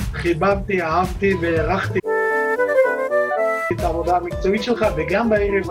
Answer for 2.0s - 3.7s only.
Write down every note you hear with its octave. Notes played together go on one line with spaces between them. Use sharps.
G2 A4
D3 A3 C4
G2 B4
D5
C5
D3 A3 C4 B4
C5
B2 D5
F#5
A3 C4 E5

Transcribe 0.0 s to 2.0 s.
חיבבתי, אהבתי והערכתי